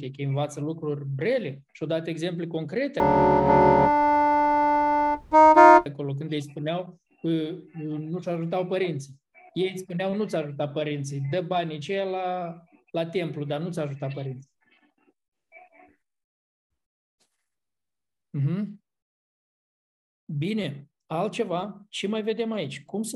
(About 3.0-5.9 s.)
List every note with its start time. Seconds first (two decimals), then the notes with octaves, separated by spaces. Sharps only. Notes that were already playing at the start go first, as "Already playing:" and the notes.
Already playing: D2 C#3 F#3 D4
3.47 D4
5.33 D#4
5.56 D#4 F4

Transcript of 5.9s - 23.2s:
acolo când ei spuneau că nu-și ajutau părinții. Ei spuneau nu-ți ajuta părinții, dă banii aceia la, la templu, dar nu-ți ajuta părinții. Mm-hmm. Bine, altceva, ce mai vedem aici? Cum se